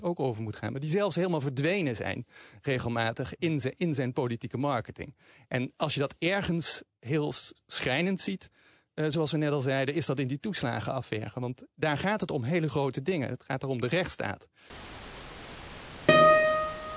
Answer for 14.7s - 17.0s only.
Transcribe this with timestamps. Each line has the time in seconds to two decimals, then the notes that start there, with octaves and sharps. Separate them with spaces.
16.09 D#5